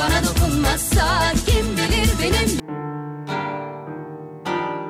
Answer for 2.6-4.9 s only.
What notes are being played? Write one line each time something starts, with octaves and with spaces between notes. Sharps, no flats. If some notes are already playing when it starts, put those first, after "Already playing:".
Already playing: D#3 A3
D3
A2 G3 A#3 D4 G4
D#3
D#3 F3 G3 D4 G4